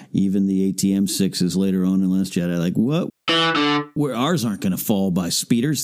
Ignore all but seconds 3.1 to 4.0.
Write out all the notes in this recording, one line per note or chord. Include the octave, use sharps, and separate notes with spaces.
E3
D3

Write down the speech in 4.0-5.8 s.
Where ours aren't going to fall by speeders.